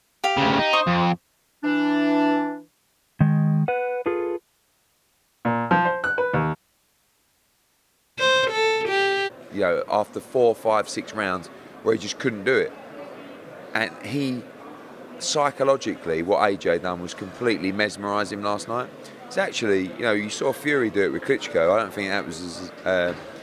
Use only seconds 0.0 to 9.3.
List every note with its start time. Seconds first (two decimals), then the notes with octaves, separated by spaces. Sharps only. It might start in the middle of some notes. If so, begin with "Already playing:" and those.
0.24 G4 F5
0.38 D2 C#3
0.59 D#4
0.73 C5 C#6 D#6
0.87 F2
1.64 E3 D4
3.20 D#3 G#3
3.68 B4 F#5
4.06 F4 G#4 A4 B4
5.45 A#2
5.71 F3
5.85 C5
6.04 F#6
6.18 B4
6.33 D#2
8.19 C5
8.50 A4
8.89 G4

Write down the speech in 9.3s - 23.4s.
You know, after four, five, six rounds, where he just couldn't do it, and he psychologically, what AJ done was completely mesmerise him last night. It's actually, you know, you saw Fury do it with Klitschko. I don't think that was as, uh,